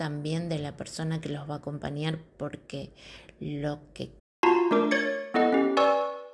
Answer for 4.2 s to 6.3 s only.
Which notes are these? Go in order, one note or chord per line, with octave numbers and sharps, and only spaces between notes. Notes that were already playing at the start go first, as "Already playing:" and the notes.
F4 F#4 A5 A#5
A3 D4 A#4 D6
C#5 G#6 A6 C#7
B3 E4 A4 D#5 F#5
C#4 G4
B4 D5 G#5 C#6 E6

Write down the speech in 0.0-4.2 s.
también de la persona que los va a acompañar porque lo que